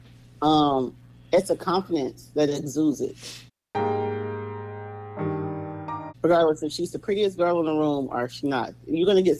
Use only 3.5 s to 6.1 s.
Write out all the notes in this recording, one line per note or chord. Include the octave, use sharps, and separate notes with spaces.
G#2 G3 A#3 G5 A#5
G2 D#3 G3
A#5 D6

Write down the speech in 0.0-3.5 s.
um, it's a confidence that exudes it.